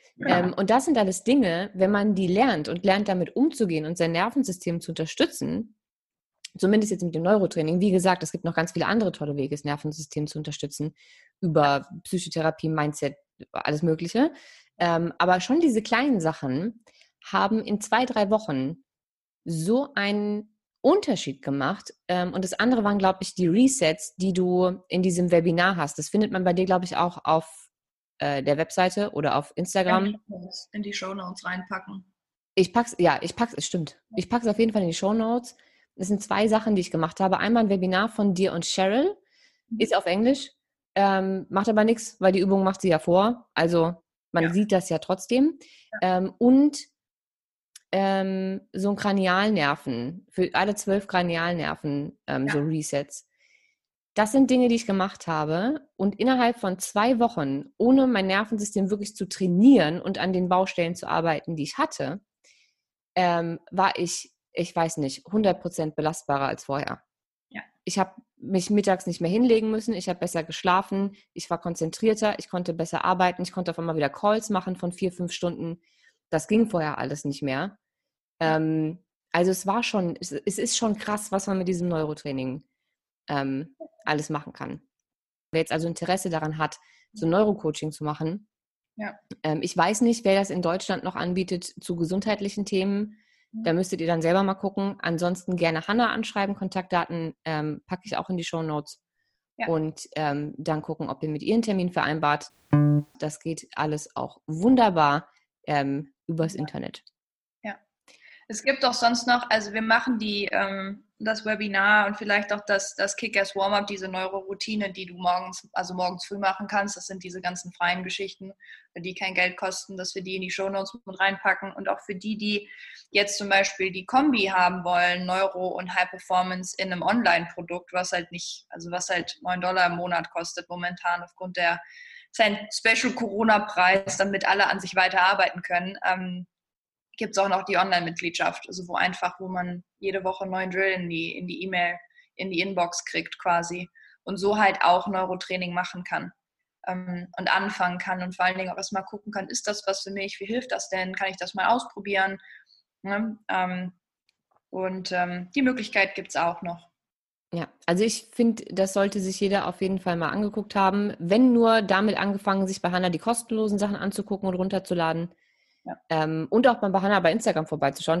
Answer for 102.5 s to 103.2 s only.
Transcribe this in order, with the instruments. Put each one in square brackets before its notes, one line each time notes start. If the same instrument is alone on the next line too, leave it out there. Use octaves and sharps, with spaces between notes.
[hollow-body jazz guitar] D3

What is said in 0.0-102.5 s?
Ja. Ähm, und das sind alles Dinge, wenn man die lernt und lernt, damit umzugehen und sein Nervensystem zu unterstützen, zumindest jetzt mit dem Neurotraining. Wie gesagt, es gibt noch ganz viele andere tolle Wege, das Nervensystem zu unterstützen, über Psychotherapie, Mindset, alles Mögliche. Ähm, aber schon diese kleinen Sachen haben in zwei, drei Wochen so einen Unterschied gemacht. Ähm, und das andere waren, glaube ich, die Resets, die du in diesem Webinar hast. Das findet man bei dir, glaube ich, auch auf äh, der Webseite oder auf Instagram. In die Show Notes reinpacken. Ich pack's, ja, ich pack's, es stimmt. Ich pack's auf jeden Fall in die Show Notes. Es sind zwei Sachen, die ich gemacht habe. Einmal ein Webinar von dir und Cheryl, mhm. ist auf Englisch, ähm, macht aber nichts, weil die Übung macht sie ja vor. Also man ja. sieht das ja trotzdem. Ja. Ähm, und ähm, so ein Kranialnerven, für alle zwölf Kranialnerven, ähm, ja. so Resets. Das sind Dinge, die ich gemacht habe und innerhalb von zwei Wochen, ohne mein Nervensystem wirklich zu trainieren und an den Baustellen zu arbeiten, die ich hatte, ähm, war ich, ich weiß nicht, 100% belastbarer als vorher. Ja. Ich habe mich mittags nicht mehr hinlegen müssen, ich habe besser geschlafen, ich war konzentrierter, ich konnte besser arbeiten, ich konnte auf einmal wieder Calls machen von vier, fünf Stunden. Das ging vorher alles nicht mehr. Ähm, also es war schon, es, es ist schon krass, was man mit diesem Neurotraining ähm, alles machen kann. Wer jetzt also Interesse daran hat, so Neurocoaching zu machen, ja. ähm, ich weiß nicht, wer das in Deutschland noch anbietet zu gesundheitlichen Themen. Mhm. Da müsstet ihr dann selber mal gucken. Ansonsten gerne Hanna anschreiben. Kontaktdaten ähm, packe ich auch in die Show Notes. Ja. Und ähm, dann gucken, ob ihr mit ihr einen Termin vereinbart.